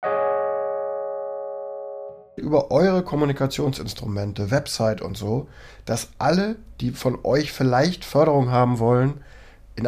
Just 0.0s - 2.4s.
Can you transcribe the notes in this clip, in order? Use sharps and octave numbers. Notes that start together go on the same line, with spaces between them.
G#4 C#5 D#5 F#5